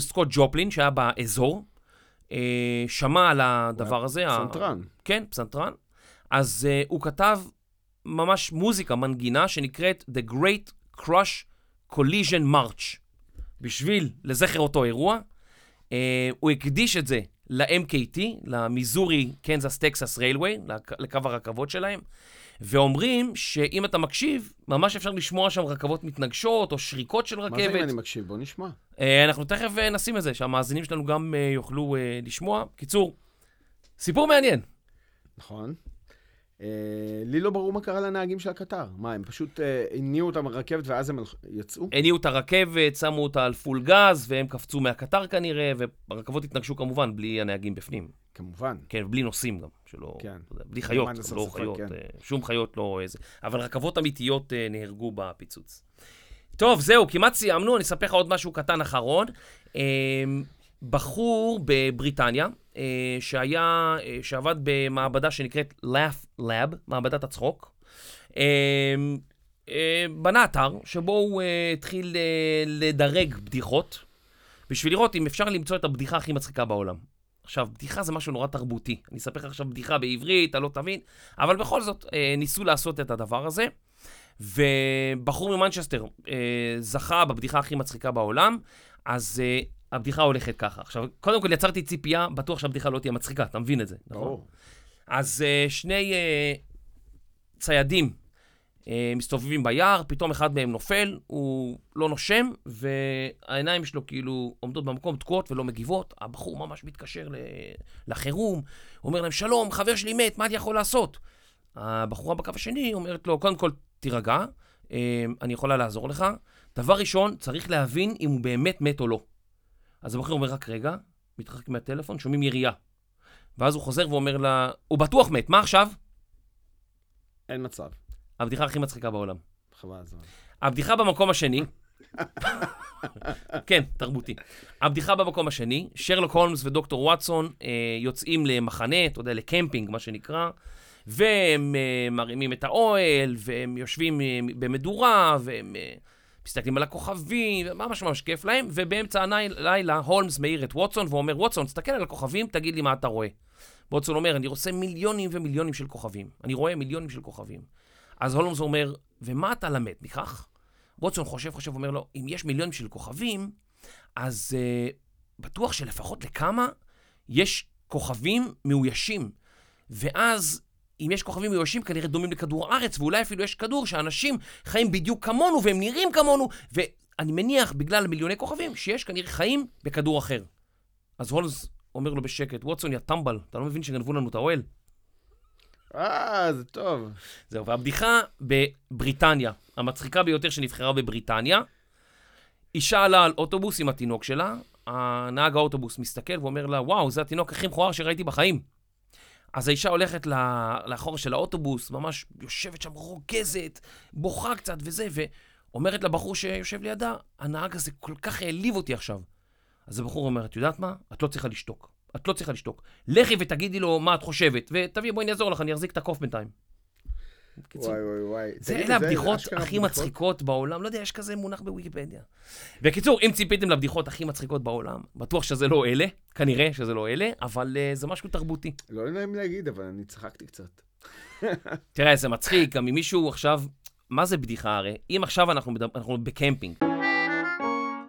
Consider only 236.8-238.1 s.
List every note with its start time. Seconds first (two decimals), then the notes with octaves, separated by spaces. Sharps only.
236.81 E3 C#4
237.01 G4
237.28 D4
237.43 F4
237.60 A#3 C#4 C#6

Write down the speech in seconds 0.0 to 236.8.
סקוט ג'ופלין, שהיה באזור, אה, שמע על הדבר הזה. ה- פסנתרן. כן, פסנתרן. אז uh, הוא כתב ממש מוזיקה, מנגינה, שנקראת The Great Crush Collision March. בשביל, לזכר אותו אירוע, uh, הוא הקדיש את זה ל-MKT, למיזורי קנזס טקסס ריילווי, לקו הרכבות שלהם, ואומרים שאם אתה מקשיב, ממש אפשר לשמוע שם רכבות מתנגשות או שריקות של מה זה אם רכבת. אני מקשיב? בוא נשמע. אה, אנחנו תכף אה, נשים את זה, שהמאזינים שלנו גם אה, יוכלו לשמוע. קיצור, סיפור מעניין. נכון. אה, לי לא ברור מה קרה לנהגים של הקטר. מה, הם פשוט אה, הניעו אותם ברכבת ואז הם יצאו? הניעו את הרכבת, שמו אותה על פול גז, והם קפצו מהקטר כנראה, והרכבות התנגשו כמובן בלי הנהגים בפנים. כמובן. כן, בלי נוסעים גם, שלא... כן. בלי חיות, לא חיות, כן. אה, שום חיות לא איזה. אבל רכבות אמיתיות נהרגו בפיצוץ. טוב, זהו, כמעט סיימנו, אני אספר לך עוד משהו קטן אחרון. בחור בבריטניה, שהיה, אה, שעבד במעבדה שנקראת Laugh Lab, מעבדת הצחוק, אה, אה, בנה אתר שבו הוא אה, התחיל אה, לדרג בדיחות, בשביל לראות אם אפשר למצוא את הבדיחה הכי מצחיקה בעולם. עכשיו, בדיחה זה משהו נורא תרבותי. אני אספר לך עכשיו בדיחה בעברית, אתה לא תבין, אבל בכל זאת, אה, ניסו לעשות את הדבר הזה. ובחור ממנצ'סטר אה, זכה בבדיחה הכי מצחיקה בעולם, אז אה, הבדיחה הולכת ככה. עכשיו, קודם כל יצרתי ציפייה, בטוח שהבדיחה לא תהיה מצחיקה, אתה מבין את זה, נכון? אז uh, שני uh, ציידים uh, מסתובבים ביער, פתאום אחד מהם נופל, הוא לא נושם, והעיניים שלו כאילו עומדות במקום תקועות ולא מגיבות. הבחור ממש מתקשר לחירום, אומר להם, שלום, חבר שלי מת, מה אני יכול לעשות? הבחורה בקו השני אומרת לו, קודם כל, תירגע, אני יכולה לעזור לך. דבר ראשון, צריך להבין אם הוא באמת מת או לא. אז הבחור אומר, רק רגע, מתרחק מהטלפון, שומעים ירייה. ואז הוא חוזר ואומר לה, הוא בטוח מת, מה עכשיו? אין מצב. הבדיחה הכי מצחיקה בעולם. חבל הזמן. הבדיחה במקום השני, כן, תרבותי. הבדיחה במקום השני, שרלוק הולמס ודוקטור וואטסון אה, יוצאים למחנה, אתה יודע, לקמפינג, מה שנקרא, והם אה, מרימים את האוהל, והם יושבים אה, במדורה, והם אה, מסתכלים על הכוכבים, ממש ממש כיף להם, ובאמצע הלילה הולמס מעיר את ווטסון ואומר, ווטסון, תסתכל על הכוכבים, תגיד לי מה אתה רואה. ווטסון אומר, אני רוצה מיליונים ומיליונים של כוכבים. אני רואה מיליונים של כוכבים. אז הולמס אומר, ומה אתה למד מכך? ווטסון חושב, חושב, אומר לו, אם יש מיליונים של כוכבים, אז uh, בטוח שלפחות לכמה יש כוכבים מאוישים. ואז, אם יש כוכבים מאוישים, כנראה דומים לכדור הארץ, ואולי אפילו יש כדור שאנשים חיים בדיוק כמונו, והם נראים כמונו, ואני מניח, בגלל מיליוני כוכבים, שיש כנראה חיים בכדור אחר. אז הולמס אומר לו בשקט, ווטסון, יא טמבל, אתה לא מבין שגנבו לנו את האוהל? אה, זה טוב. זהו, והבדיחה בבריטניה, המצחיקה ביותר שנבחרה בבריטניה, אישה עלה על אוטובוס עם התינוק שלה, הנהג האוטובוס מסתכל ואומר לה, וואו, זה התינוק הכי מכוער שראיתי בחיים. אז האישה הולכת לאחור של האוטובוס, ממש יושבת שם רוגזת, בוכה קצת וזה, ואומרת לבחור שיושב לידה, הנהג הזה כל כך העליב אותי עכשיו. אז הבחור אומר, את יודעת מה? את לא צריכה לשתוק. את לא צריכה לשתוק. לכי ותגידי לו מה את חושבת, ותביאי, בואי אני אעזור לך, אני אחזיק את הקוף בינתיים. וואי וואי וואי. זה אלה הבדיחות הכי? מצחיקות בעולם, לא יודע, יש כזה מונח בוויקיפדיה. בקיצור, אם ציפיתם לבדיחות הכי מצחיקות בעולם, בטוח שזה לא אלה, כנראה שזה לא אלה, אבל uh, זה משהו תרבותי. לא נעים להגיד, אבל אני צחקתי קצת. תראה, זה מצחיק, גם אם מישהו עכשיו, מה זה בדיחה הרי? אם עכשיו אנחנו, מדבר, אנחנו בקמפינג,